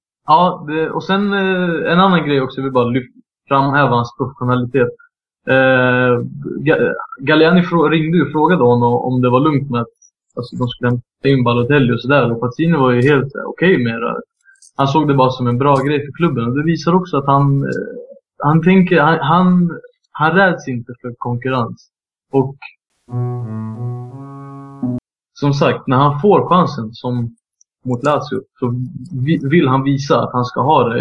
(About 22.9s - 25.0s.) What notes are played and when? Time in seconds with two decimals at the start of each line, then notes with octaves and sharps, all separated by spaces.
23.09 B2
23.44 A2
23.79 B2
24.14 C#3
24.83 B2